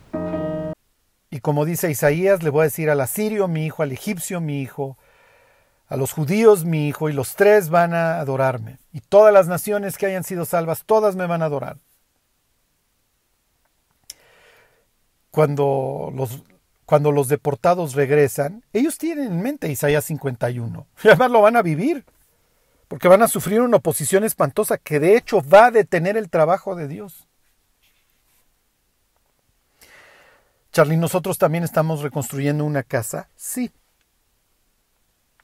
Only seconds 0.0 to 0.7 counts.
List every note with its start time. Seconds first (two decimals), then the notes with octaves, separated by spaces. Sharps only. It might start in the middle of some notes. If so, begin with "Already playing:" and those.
0.13 F2 D#4
0.33 D#4
0.38 D#3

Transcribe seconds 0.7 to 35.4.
Y como dice Isaías, le voy a decir al asirio mi hijo, al egipcio mi hijo, a los judíos mi hijo, y los tres van a adorarme. Y todas las naciones que hayan sido salvas, todas me van a adorar. Cuando los, cuando los deportados regresan, ellos tienen en mente Isaías 51. Y además lo van a vivir, porque van a sufrir una oposición espantosa que de hecho va a detener el trabajo de Dios. Charlie, ¿nosotros también estamos reconstruyendo una casa? Sí.